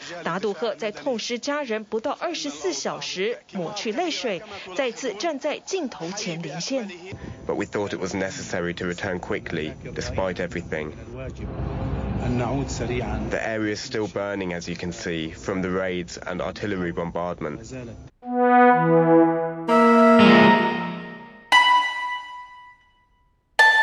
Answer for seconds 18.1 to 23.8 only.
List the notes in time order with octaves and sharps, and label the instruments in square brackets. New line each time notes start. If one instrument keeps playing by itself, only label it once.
[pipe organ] B3
E3
[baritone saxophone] A#3 [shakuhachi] E5
[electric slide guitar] F3 G#3 [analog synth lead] A#5
[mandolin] B5
A5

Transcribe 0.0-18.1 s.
达杜赫在痛失家人不到二十四小时，抹去泪水，再次站在镜头前连线。But we thought it was necessary to return quickly, despite everything. The area is still burning, as you can see, from the raids and artillery bombardment.